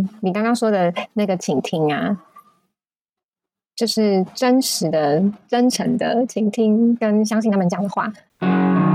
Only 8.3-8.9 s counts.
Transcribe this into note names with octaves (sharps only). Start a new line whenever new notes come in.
F#2 C#3 F#3
D#3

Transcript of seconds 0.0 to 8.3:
你刚刚说的那个倾听啊，就是真实的、真诚的倾听，跟相信他们讲的话，